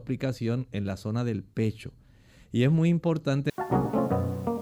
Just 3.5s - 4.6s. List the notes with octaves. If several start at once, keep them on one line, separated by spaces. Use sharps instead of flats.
F#4 F5 A5
C2 F#3 A#3 C#4 F#4 G#4
A3 C4 C#4 F4
F#2 B2 B3
A#3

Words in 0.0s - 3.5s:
aplicación en la zona del pecho. Y es muy importante